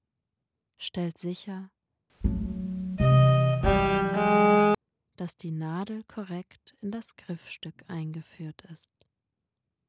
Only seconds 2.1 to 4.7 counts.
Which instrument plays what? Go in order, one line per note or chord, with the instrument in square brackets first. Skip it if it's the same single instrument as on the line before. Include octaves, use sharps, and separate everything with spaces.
[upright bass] F#3 A3
[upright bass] C3 E3 [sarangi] D#5
[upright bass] E3 F#3 [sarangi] G3
[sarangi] G#3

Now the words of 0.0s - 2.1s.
stellt sicher,